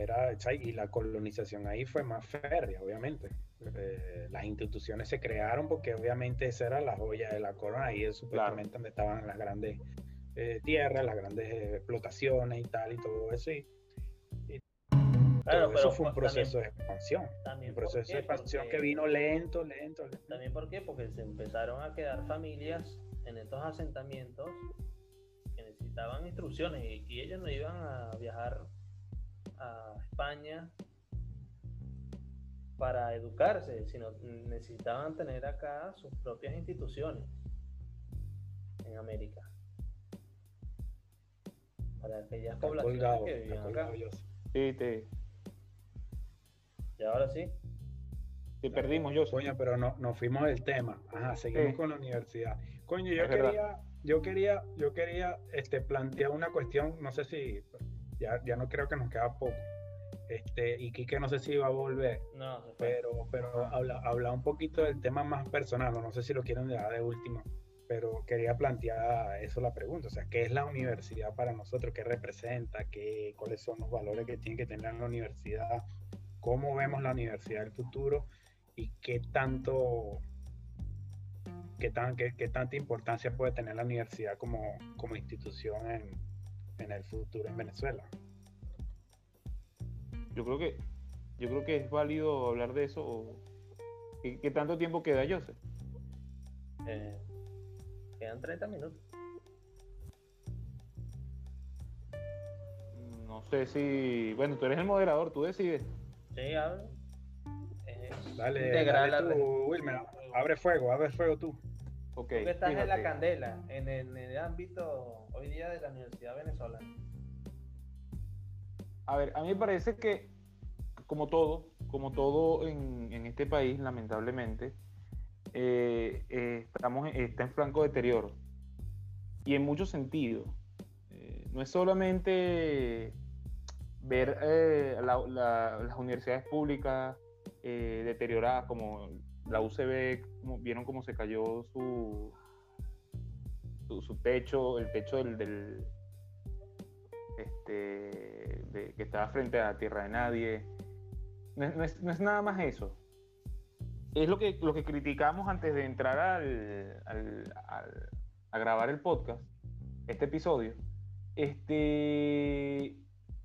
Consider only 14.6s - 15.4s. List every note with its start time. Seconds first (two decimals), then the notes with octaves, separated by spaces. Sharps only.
14.92 C#3
15.13 B2